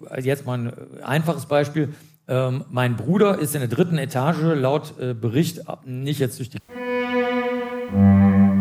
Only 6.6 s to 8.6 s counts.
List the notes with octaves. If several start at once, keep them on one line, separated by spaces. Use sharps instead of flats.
B3
G2